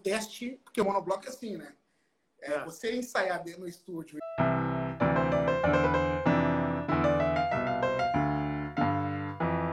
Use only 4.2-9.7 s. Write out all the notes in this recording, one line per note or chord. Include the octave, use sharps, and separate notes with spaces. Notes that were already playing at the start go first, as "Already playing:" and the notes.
Already playing: E5
C2 C3 E3
D2 C3 E3 D5
C5
D5
C5
E2 D3 D5
C5
B4
C5
F2 C3 E3 D4
E2 D3 E4
D5
E5
F5
C2 B2 E5
F5
C5
F5
D2 D3
G2 D3 F5
F2 E3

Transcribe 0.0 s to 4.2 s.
teste, porque o monobloco é assim, né? É, é. Você ensaiar no estúdio